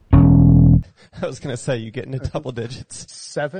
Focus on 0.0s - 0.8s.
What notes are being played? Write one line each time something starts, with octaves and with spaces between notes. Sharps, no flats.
E1 C#4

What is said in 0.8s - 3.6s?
I was gonna say you get into double digits. Seven?